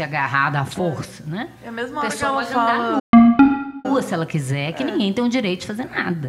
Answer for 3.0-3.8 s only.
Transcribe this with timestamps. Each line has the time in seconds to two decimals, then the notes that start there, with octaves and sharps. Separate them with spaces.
3.13 A#3
3.39 C#4